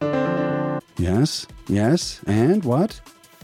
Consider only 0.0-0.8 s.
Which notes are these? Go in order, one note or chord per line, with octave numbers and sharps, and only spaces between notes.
D3 D4
C4
F3 C4
D4
D3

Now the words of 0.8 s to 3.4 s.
Yes, yes, and what?